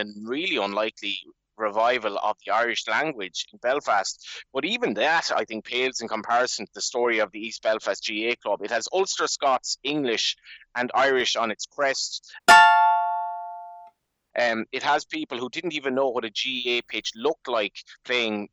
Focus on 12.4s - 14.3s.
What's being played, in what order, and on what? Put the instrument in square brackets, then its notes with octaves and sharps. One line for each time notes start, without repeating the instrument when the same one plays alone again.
[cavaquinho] F5 A5 C#6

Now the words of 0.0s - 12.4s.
a really unlikely revival of the Irish language in Belfast. But even that, I think, pales in comparison to the story of the East Belfast GAA club. It has Ulster Scots, English, and Irish on its crest.